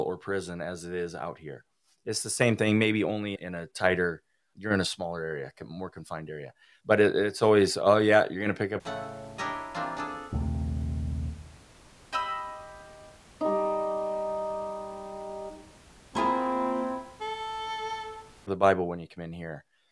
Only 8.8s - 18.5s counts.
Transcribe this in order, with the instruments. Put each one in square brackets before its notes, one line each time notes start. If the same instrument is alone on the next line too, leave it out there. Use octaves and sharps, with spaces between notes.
[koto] A2 C#3 A3 F#5
D4 E4 G4 A#4 C#5 D#5
E3 G3 A#3 C4 D4 F4
D4 G#4 A4
[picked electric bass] A#1 D#2 C3 A3
[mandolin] G4 D#5 B5 E6
[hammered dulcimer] G3 D#4
[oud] A#3 F4 G#4 [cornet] C4 [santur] E4 A#5 B5
[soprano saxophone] A4